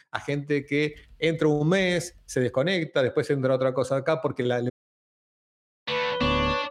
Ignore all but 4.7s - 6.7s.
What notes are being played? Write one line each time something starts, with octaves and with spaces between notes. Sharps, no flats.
D3 A3 B4
D1 D2 B3 D4 C#5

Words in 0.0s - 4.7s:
a gente que entra un mes, se desconecta, después entra otra cosa acá porque le